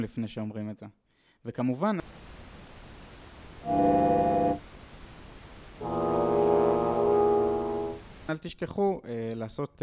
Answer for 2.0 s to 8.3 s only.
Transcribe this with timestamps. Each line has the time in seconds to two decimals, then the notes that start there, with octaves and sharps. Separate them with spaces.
3.64 D2 G2 E3 A#3
5.83 E2 A#2 G#4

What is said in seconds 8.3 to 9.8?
אל תשכחו אה, לעשות